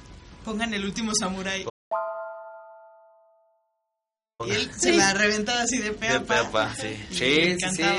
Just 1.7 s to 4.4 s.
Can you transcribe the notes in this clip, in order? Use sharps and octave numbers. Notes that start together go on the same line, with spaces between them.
E5 A5 C6 D#6 F6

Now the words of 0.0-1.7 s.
pongan el último samurái.